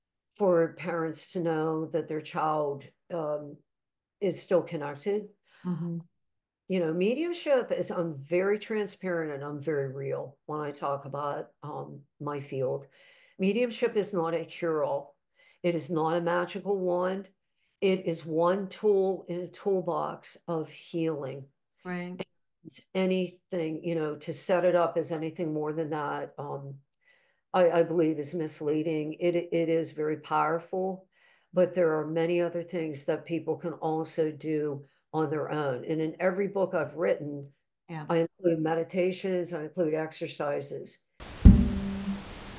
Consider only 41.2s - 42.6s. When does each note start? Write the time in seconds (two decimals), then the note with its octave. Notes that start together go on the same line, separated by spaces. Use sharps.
41.45 G3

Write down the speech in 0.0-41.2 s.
for parents to know that their child um, is still connected. Mm-hmm you know, mediumship is, I'm very transparent and I'm very real when I talk about um, my field. Mediumship is not a cure all, it is not a magical wand. It is one tool in a toolbox of healing. Right. anything, you know, to set it up as anything more than that, um, I, I believe is misleading. It, it is very powerful, but there are many other things that people can also do on their own. And in every book I've written, yeah. I include meditations, I include exercises